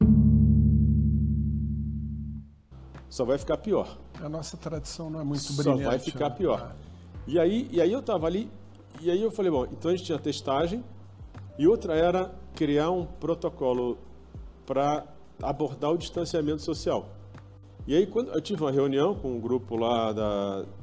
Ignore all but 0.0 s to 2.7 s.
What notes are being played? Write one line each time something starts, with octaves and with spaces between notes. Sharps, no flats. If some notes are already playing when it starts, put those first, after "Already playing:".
D2 G#2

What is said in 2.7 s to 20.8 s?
Só vai ficar pior. A nossa tradição não é muito brilhante. Só vai ficar né? pior. E aí, e aí eu estava ali, e aí eu falei, bom, então a gente tinha testagem, e outra era criar um protocolo para abordar o distanciamento social. E aí, quando eu tive uma reunião com um grupo lá da,